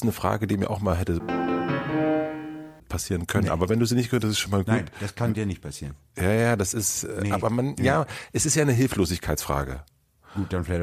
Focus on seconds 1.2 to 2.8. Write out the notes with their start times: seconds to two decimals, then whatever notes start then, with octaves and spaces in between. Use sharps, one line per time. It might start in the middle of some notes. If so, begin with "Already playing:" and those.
Already playing: A2 F3 A3
1.29 C4
1.48 C4
1.68 C#3 C#4
1.88 D#3 D#4